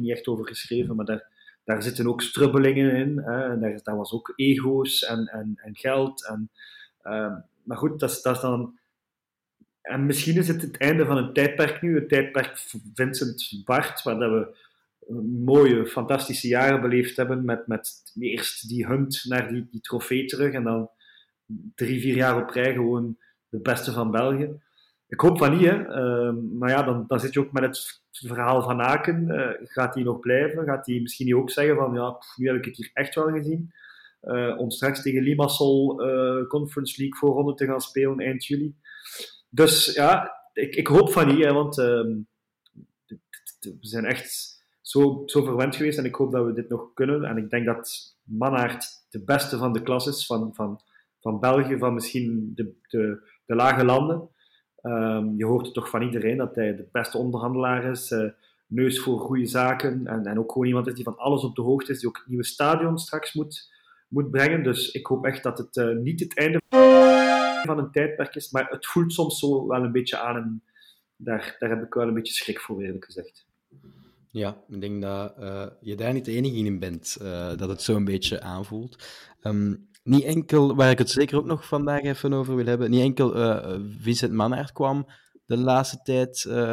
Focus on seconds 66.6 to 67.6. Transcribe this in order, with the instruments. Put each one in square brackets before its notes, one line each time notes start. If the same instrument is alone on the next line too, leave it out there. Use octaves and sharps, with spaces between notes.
[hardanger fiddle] C4 [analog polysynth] D#5
[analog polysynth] F5
G#5
G5
F5
G5
F5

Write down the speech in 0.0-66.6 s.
niet echt over geschreven, maar daar, daar zitten ook strubbelingen in. Hè, daar, daar was ook ego's en, en, en geld. En, uh, maar goed, dat dat is dan en misschien is het het einde van een tijdperk nu, het tijdperk Vincent Bart, waar dat we mooie, fantastische jaren beleefd hebben met, met eerst die hunt naar die, die trofee terug en dan drie, vier jaar op rij gewoon de beste van België. Ik hoop van niet, hè. Uh, maar ja, dan, zit je ook met het verhaal van Aken. Uh, gaat hij nog blijven? Gaat hij misschien niet ook zeggen van, ja, nu heb ik het hier echt wel gezien. Uh, om straks tegen Limassol uh, Conference League voorronde te gaan spelen eind juli. Dus ja, ik, ik hoop van niet, hè, want ehm, we zijn echt zo, zo verwend geweest en ik hoop dat we dit nog kunnen. En ik denk dat Mannaert de beste van de klas is, van, van, van België, van misschien de, de, de lage landen. Um, je hoort het toch van iedereen dat hij de beste onderhandelaar is, uh, neus voor goede zaken en, en ook gewoon iemand is die van alles op de hoogte is, die ook het nieuwe stadion straks moet, moet brengen. Dus ik hoop echt dat het uh, niet het einde